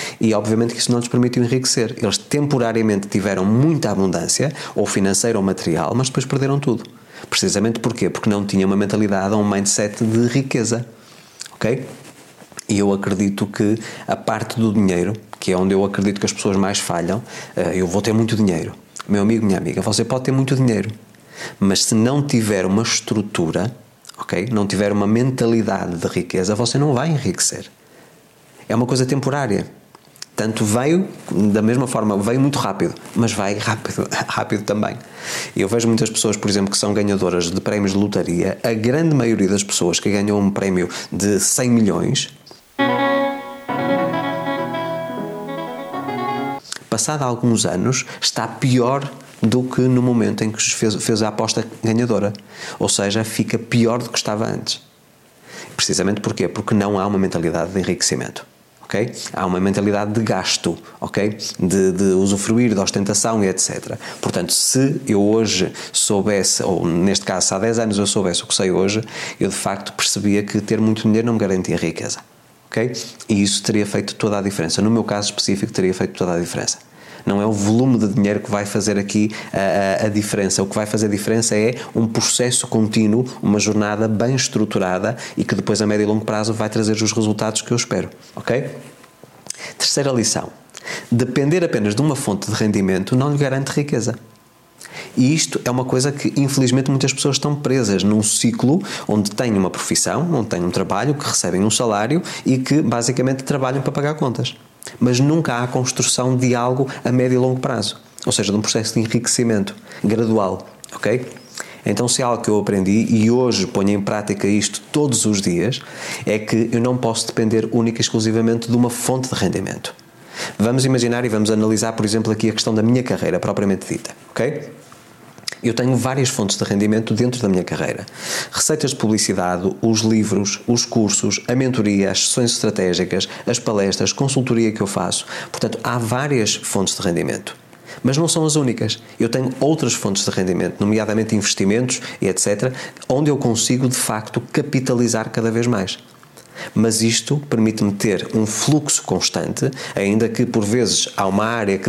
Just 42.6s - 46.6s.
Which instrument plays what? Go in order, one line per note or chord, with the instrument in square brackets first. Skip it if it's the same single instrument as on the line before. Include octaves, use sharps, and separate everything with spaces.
[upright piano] B2 [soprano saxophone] C#4
[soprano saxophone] B3
C#4
[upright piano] G#2 C#3 [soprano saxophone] B3
[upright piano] B2 E3 [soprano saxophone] C#4
[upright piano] C#3 F#3 [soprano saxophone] C#4
[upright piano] B2 E3 [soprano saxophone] F#4
[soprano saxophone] E4
C#4
E4
C#4
[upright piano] B2 E3 [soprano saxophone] E4
[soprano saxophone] E4
[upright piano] B3
E3 G#3
[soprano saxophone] C#4
E4
B3
C#4
[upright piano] G#2 C#3 [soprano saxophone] F#4
[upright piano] B2 [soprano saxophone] G#4
[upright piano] C#3 [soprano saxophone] F#4
[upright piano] B2 [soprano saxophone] G#4
[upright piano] C#3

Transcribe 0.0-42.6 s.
e obviamente que isso não lhes permitiu enriquecer. Eles temporariamente tiveram muita abundância, ou financeira ou material, mas depois perderam tudo. Precisamente porquê? Porque não tinham uma mentalidade ou um mindset de riqueza. Ok? E eu acredito que a parte do dinheiro, que é onde eu acredito que as pessoas mais falham, eh, eu vou ter muito dinheiro. Meu amigo, minha amiga, você pode ter muito dinheiro, mas se não tiver uma estrutura, ok? Não tiver uma mentalidade de riqueza, você não vai enriquecer. É uma coisa temporária. Tanto veio, da mesma forma, veio muito rápido, mas vai rápido, rápido também. Eu vejo muitas pessoas, por exemplo, que são ganhadoras de prémios de lotaria. A grande maioria das pessoas que ganham um prémio de 100 milhões,